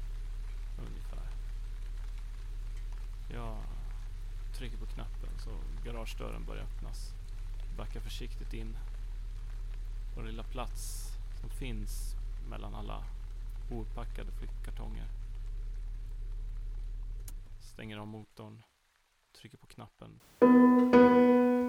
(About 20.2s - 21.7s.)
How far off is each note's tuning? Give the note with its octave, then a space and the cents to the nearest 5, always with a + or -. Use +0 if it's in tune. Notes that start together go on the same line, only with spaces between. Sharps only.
B3 +20
B3 +0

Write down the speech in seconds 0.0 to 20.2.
Ungefär. Jag trycker på knappen så garagedörren börjar öppnas. Backar försiktigt in på den lilla plats som finns mellan alla ouppackade flyttkartonger. Stänger av motorn. Trycker på knappen